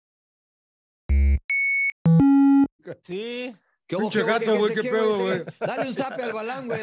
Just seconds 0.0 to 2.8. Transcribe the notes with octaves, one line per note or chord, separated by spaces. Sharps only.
C#2
C#7
E3
C#4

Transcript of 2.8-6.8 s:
¿Qué Pinche gato, güey, qué, pedo, güey. Dale un zape al balán, güey.